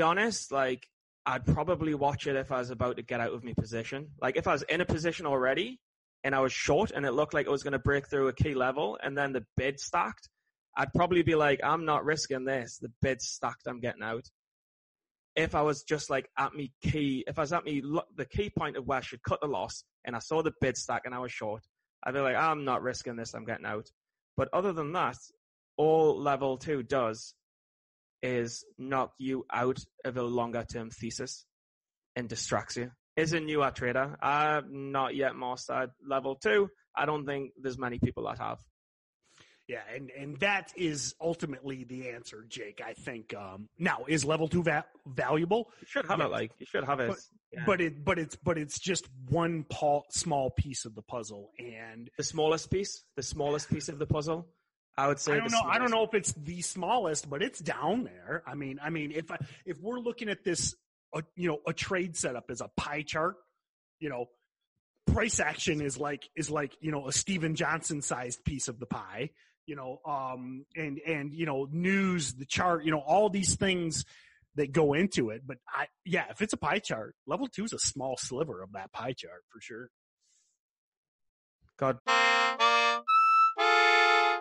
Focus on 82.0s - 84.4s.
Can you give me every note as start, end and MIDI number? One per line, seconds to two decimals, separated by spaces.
82.08 82.50 58
82.08 82.50 60
82.60 82.93 58
82.60 82.93 74
83.09 83.47 88
83.59 84.35 65
83.59 84.35 68
83.59 84.35 69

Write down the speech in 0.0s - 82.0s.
honest, like I'd probably watch it if I was about to get out of my position. Like if I was in a position already and I was short and it looked like it was going to break through a key level and then the bid stacked, I'd probably be like, I'm not risking this. The bid's stacked. I'm getting out. If I was just like at me key, if I was at me the key point of where I should cut the loss and I saw the bid stack and I was short, I'd be like, I'm not risking this. I'm getting out. But other than that, all level two does is knock you out of a longer term thesis and distracts you. Is a newer trader. I'm not yet mastered level two. I don't think there's many people that have. Yeah, and and that is ultimately the answer, Jake. I think. Um, now, is level two va- valuable? You should have it. Like you should have it. But, yeah. but it, but it's, but it's just one pa- small piece of the puzzle, and the smallest piece, the smallest piece of the puzzle. I would say. I don't know. I don't know if it's the smallest, but it's down there. I mean, I mean, if I, if we're looking at this, uh, you know, a trade setup as a pie chart, you know, price action is like is like you know a Stephen Johnson sized piece of the pie you know, um, and, and, you know, news, the chart, you know, all these things that go into it. But I, yeah, if it's a pie chart, level two is a small sliver of that pie chart for sure. God